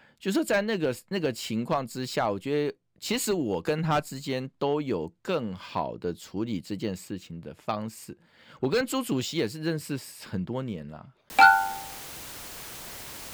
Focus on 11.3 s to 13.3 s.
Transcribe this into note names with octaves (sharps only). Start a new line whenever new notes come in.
G5 A5 F6 F#6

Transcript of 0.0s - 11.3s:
就是在那个那个情况之下，我觉得其实我跟他之间都有更好的处理这件事情的方式。我跟朱主席也是认识很多年了。